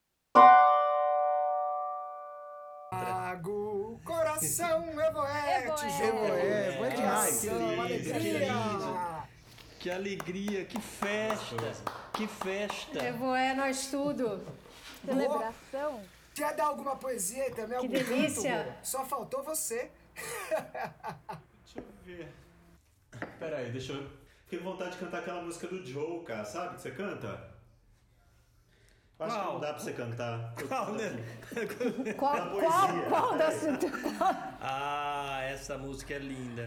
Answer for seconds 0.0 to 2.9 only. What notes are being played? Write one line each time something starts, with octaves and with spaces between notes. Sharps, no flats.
D5 F#5 A#5 C6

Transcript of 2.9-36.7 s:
Estômago, coração, evoete, Evoé, evoé demais. Alegria. Que alegria, que festa, que festa. Evoé, nós tudo. Celebração. Quer dar alguma poesia aí também? Que algum canto, delícia. Rô? Só faltou você. Deixa eu ver. Pera aí, deixa eu. Fiquei com vontade de cantar aquela música do Joe, cara, sabe? Que você canta? Eu Acho que Qual? não dá pra você cantar. Qual, né? Qual, Da qual, poesia. qual das... Ah, essa música é linda.